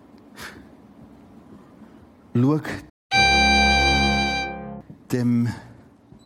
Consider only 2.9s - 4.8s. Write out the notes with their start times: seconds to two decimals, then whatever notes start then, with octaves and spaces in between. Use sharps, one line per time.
3.12 C#2 F3 G5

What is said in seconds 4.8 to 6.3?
dem